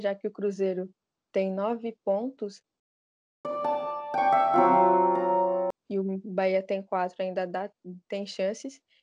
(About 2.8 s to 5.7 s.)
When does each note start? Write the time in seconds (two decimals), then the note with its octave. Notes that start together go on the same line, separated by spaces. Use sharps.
3.45 D5
3.64 A5
4.14 G5 C#6
4.32 E5
4.54 F#3 C4 F4
5.15 A#5